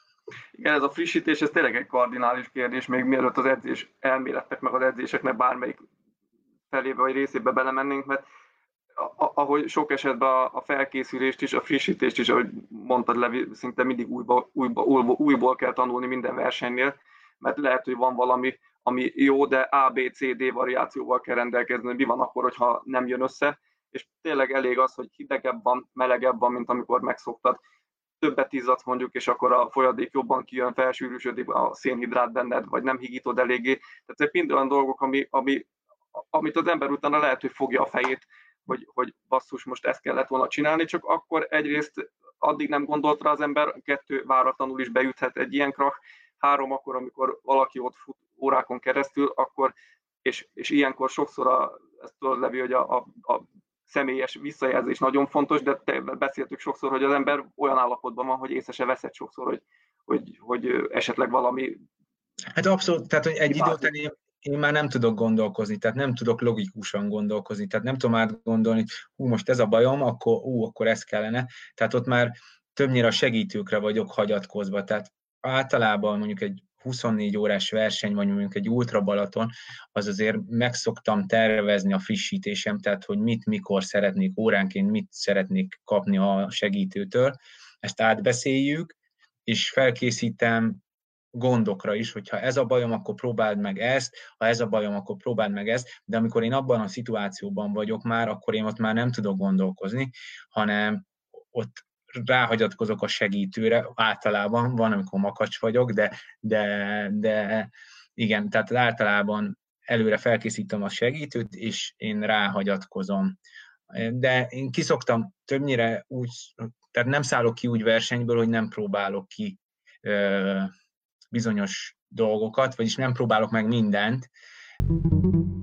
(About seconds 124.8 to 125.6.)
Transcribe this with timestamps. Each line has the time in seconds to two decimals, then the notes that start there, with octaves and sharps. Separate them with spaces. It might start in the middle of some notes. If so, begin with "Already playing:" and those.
Already playing: F#1
124.90 E3
125.05 E3
125.11 F#2 D#3
125.24 F#3
125.33 E3